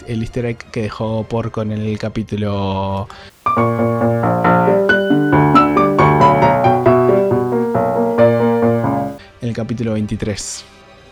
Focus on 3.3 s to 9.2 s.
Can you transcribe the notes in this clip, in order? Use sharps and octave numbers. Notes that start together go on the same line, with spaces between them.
D6
A#2 C#6
A#2
A#2
A#1
A#1
G3
G3 F#6
D3
D2
D3 E6
G3 D6
D2 C#6
B1 B5
B1 A#5
B2 G5
B2 E5
G3
B2
A#3
B1
A#3
A#2 D5
A#3
A#2
C#2